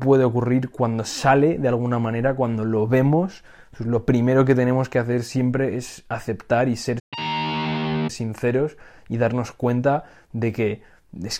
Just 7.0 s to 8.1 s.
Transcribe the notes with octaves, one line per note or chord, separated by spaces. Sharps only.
D#2 A#5